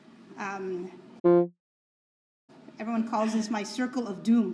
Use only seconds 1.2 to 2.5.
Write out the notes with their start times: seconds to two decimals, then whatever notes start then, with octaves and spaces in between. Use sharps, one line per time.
1.25 F3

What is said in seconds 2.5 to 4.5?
everyone calls this my circle of doom.